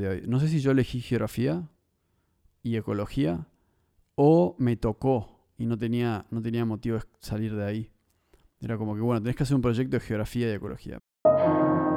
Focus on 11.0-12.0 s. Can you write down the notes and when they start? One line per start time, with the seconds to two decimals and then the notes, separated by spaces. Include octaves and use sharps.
11.25 F#1 D#5
11.42 F2 D#3
11.58 F#1
11.74 D#3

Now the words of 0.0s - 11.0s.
día de hoy. No sé si yo elegí geografía y ecología o me tocó y no tenía, no tenía motivo de salir de ahí. Era como que, bueno, tenés que hacer un proyecto de geografía y ecología.